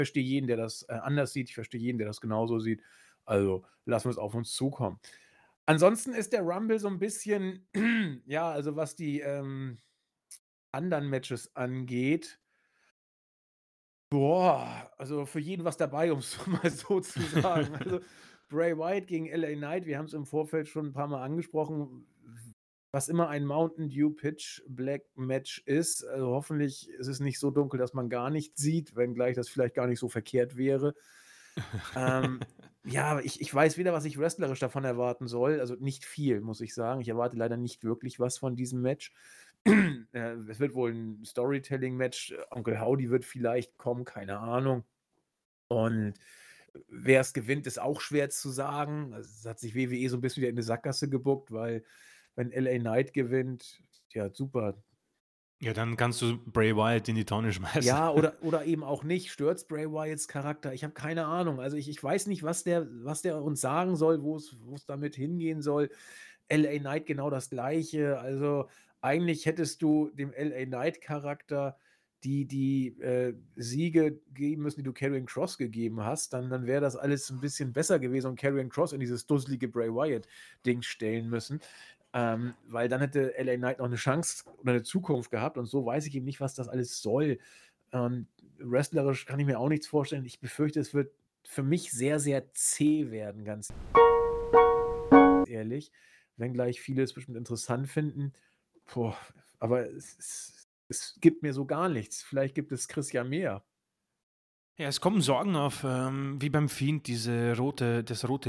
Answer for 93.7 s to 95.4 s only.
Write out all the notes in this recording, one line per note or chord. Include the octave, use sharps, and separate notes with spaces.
A#4 F#5 A#5 C#6
A#4 F#5 A#5 C#6
C#4 A#4 F#5 C#6